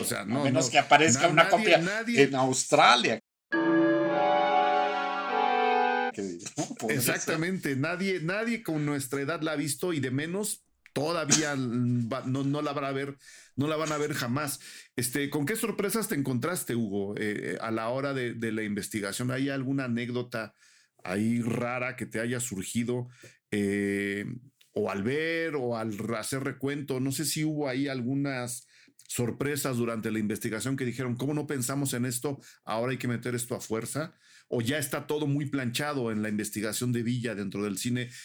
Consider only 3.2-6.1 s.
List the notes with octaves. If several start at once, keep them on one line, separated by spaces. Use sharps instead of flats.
D3 F3 E4 D5 G#6
G3 C#4 G#4 F#5
B3 G#4 A4 F#5 G5